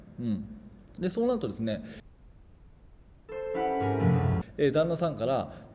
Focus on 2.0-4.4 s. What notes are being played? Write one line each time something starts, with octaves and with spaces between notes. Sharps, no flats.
A4 C5
C#4 E4 G4 B4 F#5
G#2 C4 G4 A#4 G#5
F#2 A2 C3 F3 A3 C#4
C#2 B2 C4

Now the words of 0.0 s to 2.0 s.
うん。でそうなるとですね、